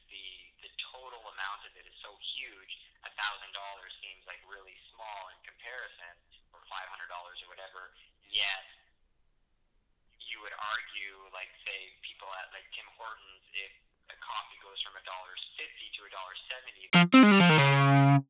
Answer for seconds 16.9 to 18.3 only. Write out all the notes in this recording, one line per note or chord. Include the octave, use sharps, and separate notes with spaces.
F3
C4
G#3
G3
F3
D#3
C#3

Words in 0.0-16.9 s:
the the total amount of it is so huge, a thousand dollars seems like really small in comparison, or five hundred dollars or whatever. Yet you would argue, like say people at like Tim Hortons, if a coffee goes from a dollar fifty to a dollar seventy,